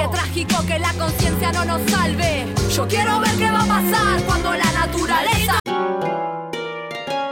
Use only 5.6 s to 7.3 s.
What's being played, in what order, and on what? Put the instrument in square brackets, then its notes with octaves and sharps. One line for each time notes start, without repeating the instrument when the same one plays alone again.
[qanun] F#3 G3 C#4 C#6
E3 F4
A#4 D5
F5 A#5
C#4 G#5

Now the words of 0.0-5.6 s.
Qué trágico que la conciencia no nos salve. Yo quiero ver qué va a pasar cuando la naturaleza